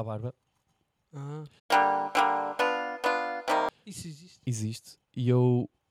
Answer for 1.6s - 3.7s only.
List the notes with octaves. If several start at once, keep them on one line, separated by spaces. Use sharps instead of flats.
D3 G3 A#3
D3 G3 A#3
B3 D4 F4
B3 D4 F4
C3 D#3 G3 A#3